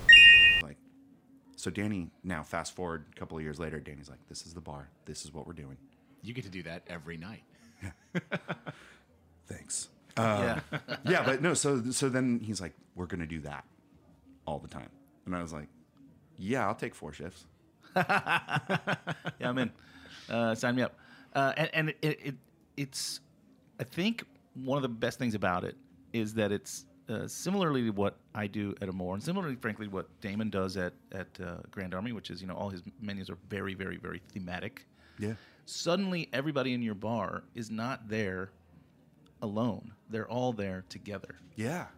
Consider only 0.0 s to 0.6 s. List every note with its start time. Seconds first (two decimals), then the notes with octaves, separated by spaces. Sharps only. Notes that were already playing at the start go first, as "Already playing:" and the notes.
0.09 A#6
0.12 F7
0.16 D#7